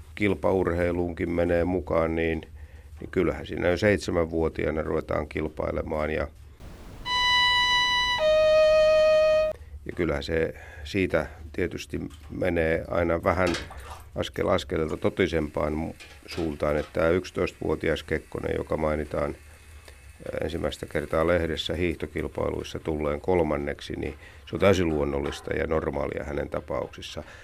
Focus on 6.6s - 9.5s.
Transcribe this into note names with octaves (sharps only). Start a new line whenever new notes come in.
B5
D#5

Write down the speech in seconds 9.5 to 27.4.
ja kyllähän se siitä tietysti menee aina vähän askel askeleelta totisempaan suuntaan, että tämä 11-vuotias Kekkonen, joka mainitaan ensimmäistä kertaa lehdessä hiihtokilpailuissa tulleen kolmanneksi, niin se on täysin luonnollista ja normaalia hänen tapauksissa.